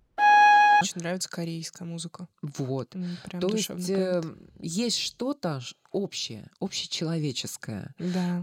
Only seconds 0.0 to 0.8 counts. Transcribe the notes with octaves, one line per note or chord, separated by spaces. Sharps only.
G#5